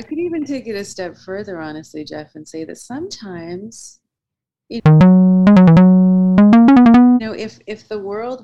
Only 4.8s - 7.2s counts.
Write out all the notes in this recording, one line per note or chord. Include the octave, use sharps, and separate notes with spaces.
D#3
F#3
G#3
F#3
E3
F#3
G#3
A#3
C#4
B3
A#3
B3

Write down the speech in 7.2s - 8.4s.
know, if if the world